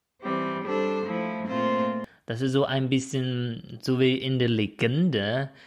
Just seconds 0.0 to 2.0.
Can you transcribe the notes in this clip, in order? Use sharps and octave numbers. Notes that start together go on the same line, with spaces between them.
E3 G3 C4
G3 D4 A4 C5
F3 A3 E4
A#2 A3 C4 F4 C5